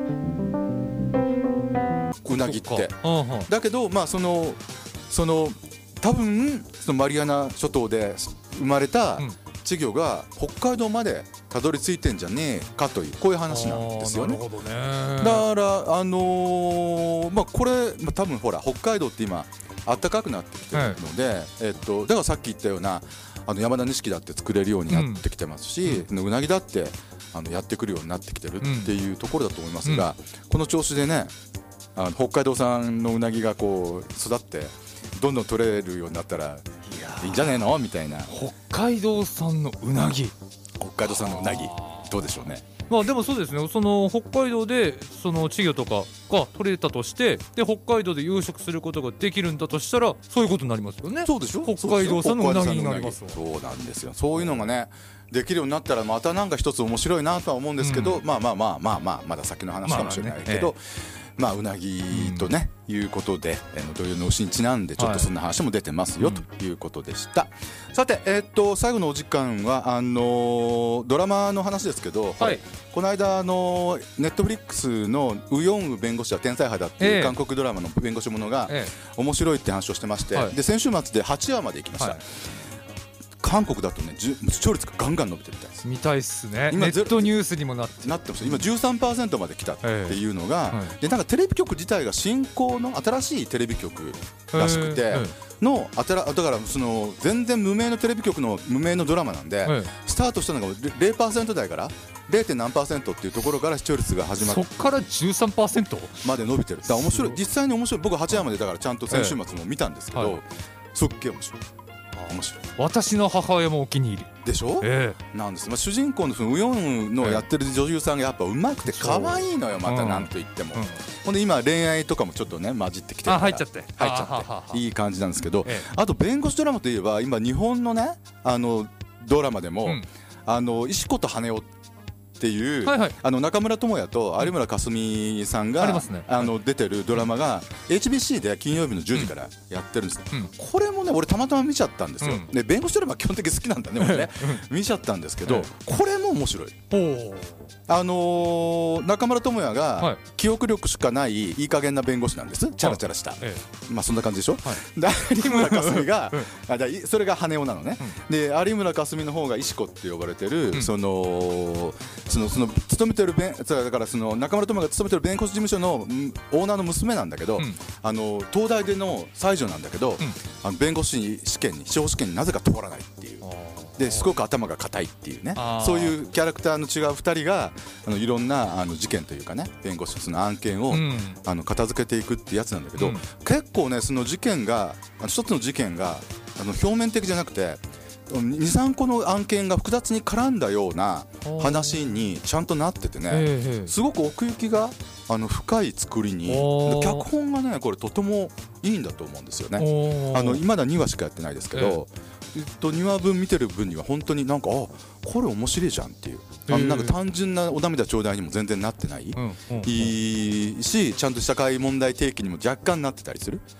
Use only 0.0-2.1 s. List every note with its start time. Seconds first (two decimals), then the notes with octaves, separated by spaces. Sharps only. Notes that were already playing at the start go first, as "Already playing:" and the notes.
Already playing: C4 D4
0.09 D3
0.24 E2
0.39 G3
0.54 D4
0.69 B2
0.84 C2
1.00 C2
1.14 C4 B4
1.29 B3
1.44 B3 C4
1.59 B2
1.74 F2 B3
1.90 E3